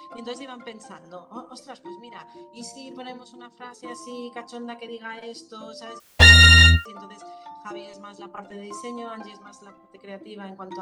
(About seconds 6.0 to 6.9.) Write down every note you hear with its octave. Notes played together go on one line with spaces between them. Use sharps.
E2 F6 A#6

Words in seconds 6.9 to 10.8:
Y entonces Javi es más la parte de diseño, Angie es más la parte creativa en cuanto